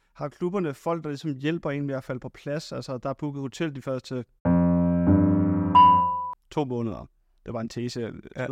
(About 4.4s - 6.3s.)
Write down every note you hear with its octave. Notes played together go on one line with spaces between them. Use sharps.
F2
G2
B5